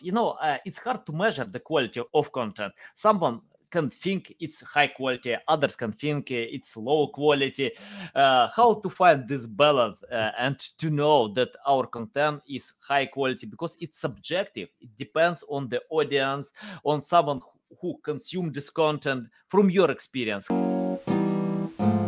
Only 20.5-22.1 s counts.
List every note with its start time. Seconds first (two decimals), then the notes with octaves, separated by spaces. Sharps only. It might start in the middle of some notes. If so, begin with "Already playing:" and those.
Already playing: F#3 A#3 C#4 E4 G#4
21.07 E3 G3 B3 D#4 G4
21.79 G#2 F3 A3